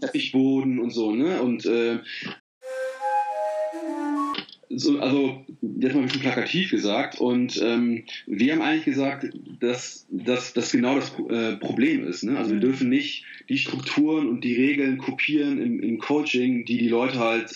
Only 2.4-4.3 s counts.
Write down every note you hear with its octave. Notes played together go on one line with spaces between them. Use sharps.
C5
G#5
D#5
E4
D4
C#6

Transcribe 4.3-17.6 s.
so, also jetzt mal ein bisschen plakativ gesagt. Und ähm, wir haben eigentlich gesagt, dass, dass das genau das äh, Problem ist. Ne? Also wir mhm. dürfen nicht die Strukturen und die Regeln kopieren im, im Coaching, die die Leute halt